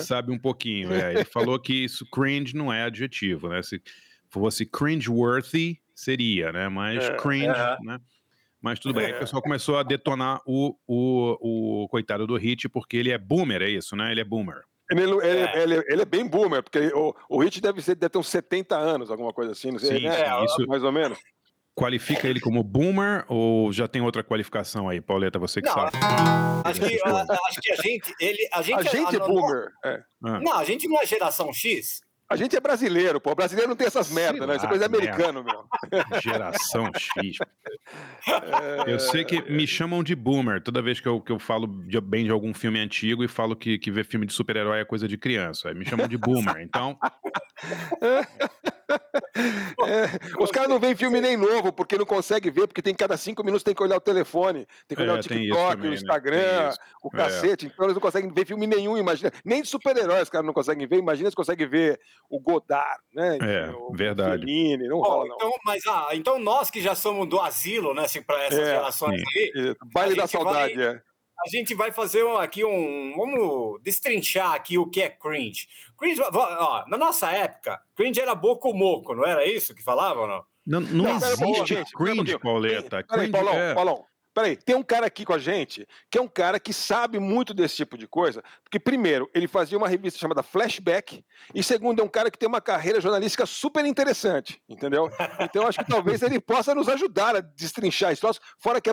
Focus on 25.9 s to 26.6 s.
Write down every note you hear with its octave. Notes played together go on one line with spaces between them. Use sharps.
C3
G#3
B2
E3
B3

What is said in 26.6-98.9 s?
Acho que, a, acho que a gente, ele, a gente, a gente é, é boomer. É. Não, a gente não é geração X. A gente é brasileiro, pô. O brasileiro não tem essas merdas, né? Isso é coisa americano, meu. Geração X. É... Eu sei que me chamam de boomer toda vez que eu, que eu falo de, bem de algum filme antigo e falo que, que ver filme de super-herói é coisa de criança. Aí me chamam de boomer. Então. É, os caras não veem filme nem novo, porque não conseguem ver, porque tem cada cinco minutos tem que olhar o telefone, tem que olhar é, o TikTok, também, o né? Instagram, né? o é. cacete. Então eles não conseguem ver filme nenhum, imagina. Nem de super-heróis os caras não conseguem ver, imagina se conseguem ver o Godard, né? É, o, verdade. Fellini, não rola, não. Então, mas ah, então nós que já somos do asilo, né, assim, para essas é, gerações aí. Baile da saudade, vai... é a gente vai fazer aqui um. Vamos destrinchar aqui o que é cringe. Cringe, ó, na nossa época, cringe era boco moco, não era isso que falavam, não? Não, não, não existe cringe, Pauleta. Cringe, Paulão, é... Paulão, Peraí, tem um cara aqui com a gente que é um cara que sabe muito desse tipo de coisa, porque, primeiro, ele fazia uma revista chamada Flashback, e, segundo, é um cara que tem uma carreira jornalística super interessante, entendeu? Então, acho que talvez ele possa nos ajudar a destrinchar esse troço, fora que é